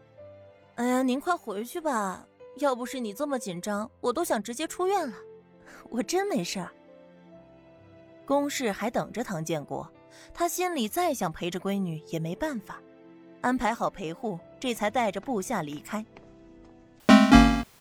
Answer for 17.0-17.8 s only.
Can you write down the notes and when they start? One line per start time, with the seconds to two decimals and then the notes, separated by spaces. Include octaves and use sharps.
17.09 G#3 A3 C4
17.32 G#1 A#3 C#4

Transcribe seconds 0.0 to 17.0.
哎呀，您快回去吧！要不是你这么紧张，我都想直接出院了。我真没事儿。公事还等着唐建国，他心里再想陪着闺女也没办法，安排好陪护，这才带着部下离开。